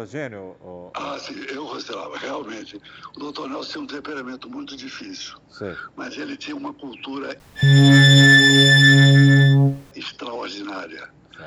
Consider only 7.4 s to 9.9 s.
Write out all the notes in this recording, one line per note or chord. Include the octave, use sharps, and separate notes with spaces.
C#3 A6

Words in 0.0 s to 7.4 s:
gênio? Ou... Ah, sim, eu considerava, realmente. O doutor Nelson tinha um temperamento muito difícil, sim. mas ele tinha uma cultura